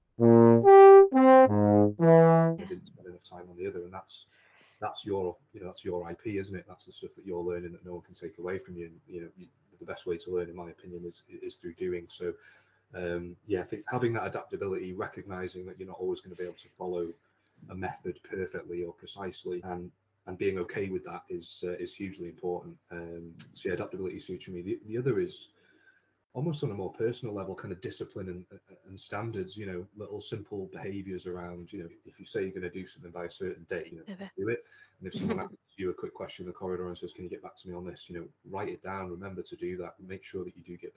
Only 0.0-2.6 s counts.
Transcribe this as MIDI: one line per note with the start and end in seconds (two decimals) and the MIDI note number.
0.21 0.56 46
0.65 1.00 67
1.14 1.42 60
1.48 1.85 44
2.01 2.49 52